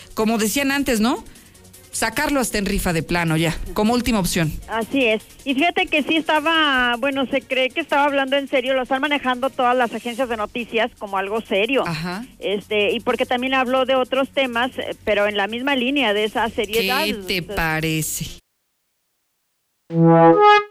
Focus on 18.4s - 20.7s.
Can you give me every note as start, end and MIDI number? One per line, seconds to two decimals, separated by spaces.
19.92 20.30 52
20.35 20.57 68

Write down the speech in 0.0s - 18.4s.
como decían antes, ¿no? Sacarlo hasta en rifa de plano ya, como última opción. Así es. Y fíjate que sí estaba, bueno, se cree que estaba hablando en serio, lo están manejando todas las agencias de noticias como algo serio. Ajá. Este, y porque también habló de otros temas, eh, pero en la misma línea de esa seriedad. ¿Qué te parece?